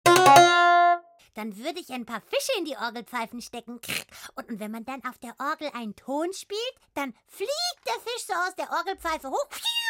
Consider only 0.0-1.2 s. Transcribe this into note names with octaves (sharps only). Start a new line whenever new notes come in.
F4
F#4
C#4
F4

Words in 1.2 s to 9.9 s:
Dann würde ich ein paar Fische in die Orgelpfeifen stecken. Und wenn man dann auf der Orgel einen Ton spielt, dann fliegt der Fisch so aus der Orgelpfeife hoch